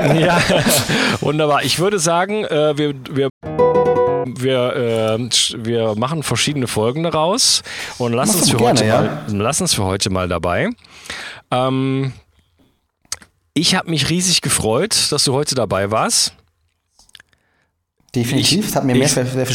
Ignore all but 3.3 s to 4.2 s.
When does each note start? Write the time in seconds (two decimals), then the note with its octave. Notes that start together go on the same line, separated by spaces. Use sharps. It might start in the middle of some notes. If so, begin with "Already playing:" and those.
3.43 D#2 D#3
3.59 F#4 B4
3.74 F#4 B4
3.85 F#4 B4
3.95 F#4 B4
4.07 C#3